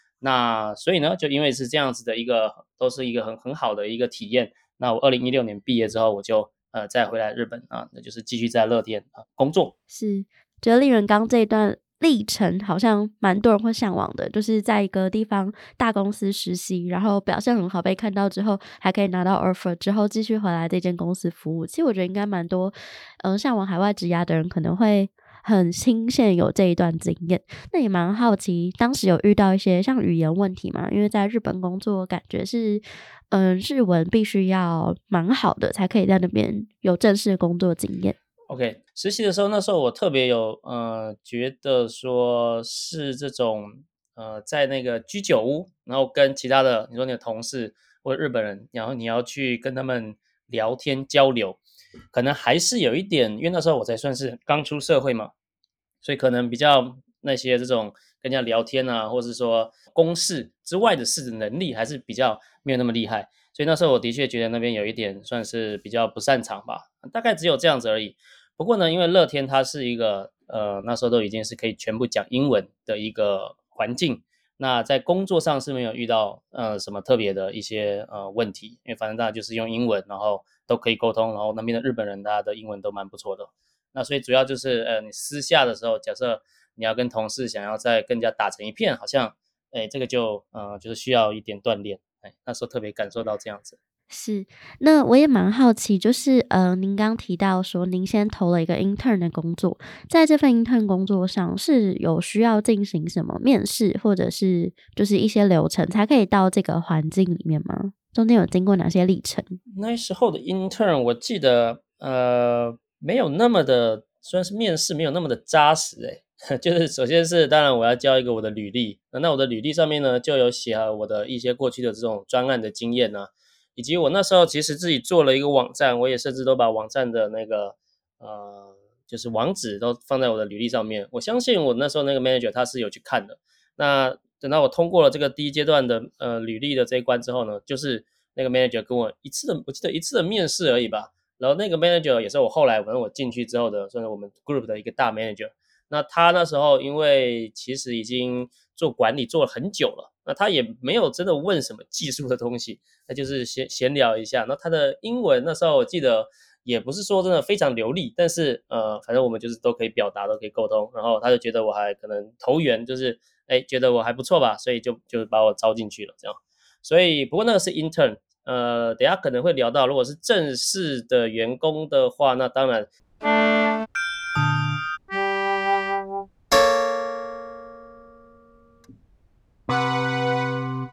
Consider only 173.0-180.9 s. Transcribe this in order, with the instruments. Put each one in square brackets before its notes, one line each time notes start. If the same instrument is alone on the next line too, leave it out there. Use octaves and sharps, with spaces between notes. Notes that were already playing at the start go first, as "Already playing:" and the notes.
[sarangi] A3 [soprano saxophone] D4
[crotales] F6 G6 D7
[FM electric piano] A#2 D3 A5 [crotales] D#6
[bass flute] G3 [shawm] G4
[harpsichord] A#3 A4 C#5
[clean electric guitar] C3 [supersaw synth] B4 F#5